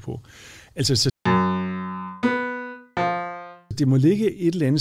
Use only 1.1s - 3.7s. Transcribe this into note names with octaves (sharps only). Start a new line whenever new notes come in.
F#2
B3
F3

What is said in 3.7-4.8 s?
det må ligge et eller andet